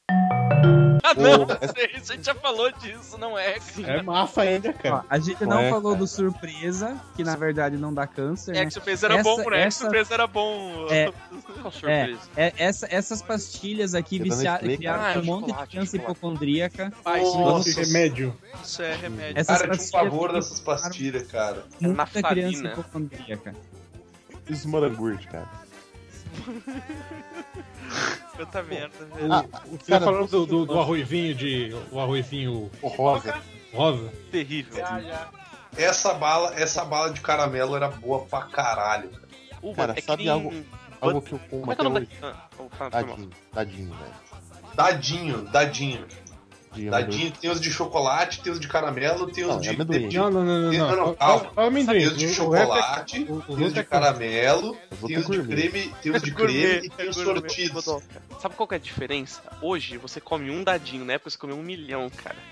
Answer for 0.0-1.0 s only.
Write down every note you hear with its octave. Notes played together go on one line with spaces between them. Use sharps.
F#3
B2
D3
F4